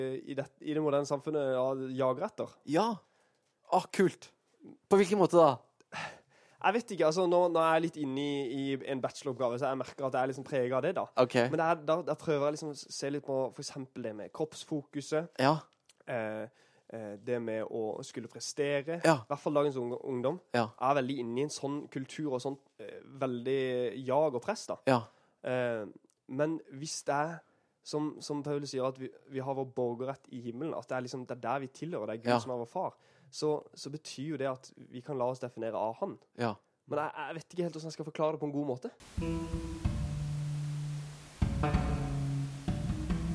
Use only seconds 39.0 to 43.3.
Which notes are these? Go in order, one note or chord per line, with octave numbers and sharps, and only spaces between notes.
F3
E3
D#3
D3
C#3
D3
C#3
D3
D#3
E3